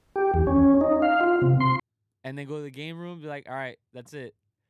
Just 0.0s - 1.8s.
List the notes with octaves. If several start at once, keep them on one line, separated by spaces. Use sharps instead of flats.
G4
E2
C#4
D#4
F5
F4
C3
C6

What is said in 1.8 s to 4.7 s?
and then go to the game room. Be like, all right, that's it.